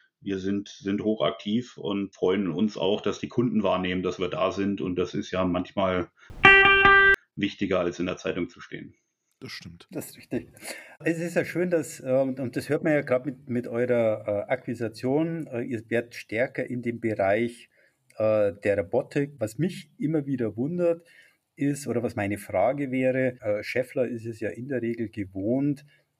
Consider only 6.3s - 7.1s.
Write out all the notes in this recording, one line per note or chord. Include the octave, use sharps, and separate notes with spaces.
G4
G4
G4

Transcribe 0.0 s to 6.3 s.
wir sind, sind hochaktiv und freuen uns auch, dass die Kunden wahrnehmen, dass wir da sind. Und das ist ja manchmal